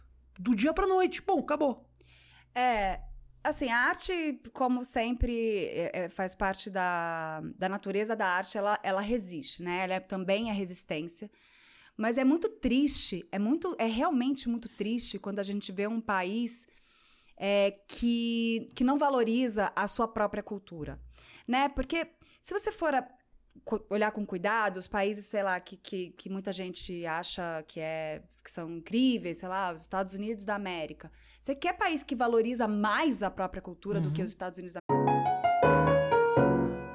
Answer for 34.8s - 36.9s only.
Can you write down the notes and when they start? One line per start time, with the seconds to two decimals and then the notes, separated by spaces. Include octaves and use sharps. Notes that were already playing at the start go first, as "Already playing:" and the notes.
34.89 C#3 G#3 B3 F4 A#5
35.07 G#5
35.26 F#5
35.44 F5
35.63 D#2 D#3 G#3 C#4 B4
35.87 C#5
36.11 A#4
36.37 C#2 C#3 F#3 A#3 C#4 B4